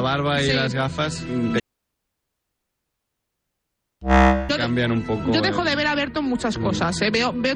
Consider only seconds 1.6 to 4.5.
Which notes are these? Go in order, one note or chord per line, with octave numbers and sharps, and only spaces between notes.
C2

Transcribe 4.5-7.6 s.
Yo- cambian un poco. Yo dejo de ver a Berto en muchas cosas. ¿eh? Veo, veo